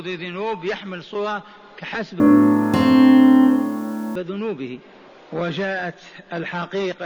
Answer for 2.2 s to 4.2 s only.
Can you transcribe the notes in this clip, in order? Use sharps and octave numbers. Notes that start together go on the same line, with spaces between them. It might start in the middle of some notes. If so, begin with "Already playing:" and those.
Already playing: A2 F#3 B3 D4
C4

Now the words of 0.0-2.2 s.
ذي ذنوب يحمل صورة كحسب